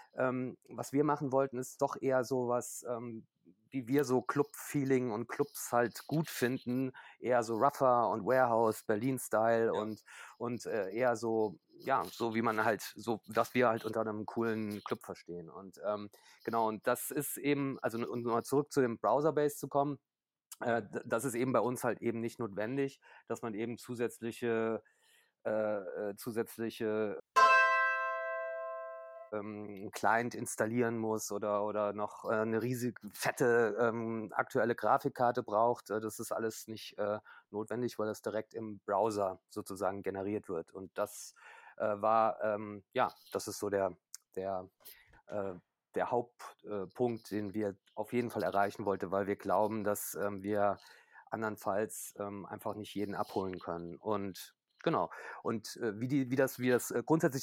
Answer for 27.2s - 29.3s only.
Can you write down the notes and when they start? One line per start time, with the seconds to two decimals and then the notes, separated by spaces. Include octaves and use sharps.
27.36 C5 E5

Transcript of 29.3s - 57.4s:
ähm, Client installieren muss oder, oder noch äh, eine riesig fette ähm, aktuelle Grafikkarte braucht. Äh, das ist alles nicht äh, notwendig, weil das direkt im Browser sozusagen generiert wird. Und das äh, war, ähm, ja, das ist so der, der, äh, der Hauptpunkt, den wir auf jeden Fall erreichen wollten, weil wir glauben, dass ähm, wir andernfalls ähm, einfach nicht jeden abholen können. Und Genau. Und äh, wie, die, wie das, wie das äh, grundsätzlich